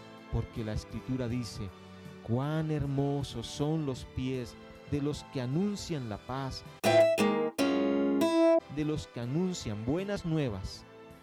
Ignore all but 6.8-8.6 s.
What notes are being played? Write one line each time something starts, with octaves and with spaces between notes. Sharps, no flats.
D2 A2 B3 F4 E5 G5
E5
D#3 G#3 A#3
F#2 G#3 C#4 F4
E4